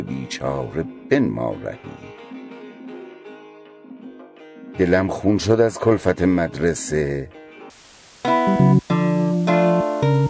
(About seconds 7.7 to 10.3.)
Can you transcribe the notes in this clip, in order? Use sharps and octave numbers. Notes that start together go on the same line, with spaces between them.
B3 E4
G3
C#3 F#3
D3 F3
A3 D4 F4
C#3 A#4